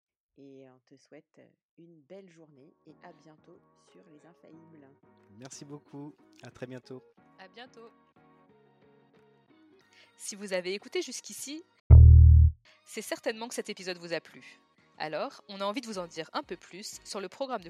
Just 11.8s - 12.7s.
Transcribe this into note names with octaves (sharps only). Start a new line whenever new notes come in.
D#1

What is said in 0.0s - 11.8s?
et on te souhaite une belle journée et à bientôt sur Les Infaillibles. Merci beaucoup. À très bientôt. À bientôt. Si vous avez écouté jusqu'ici,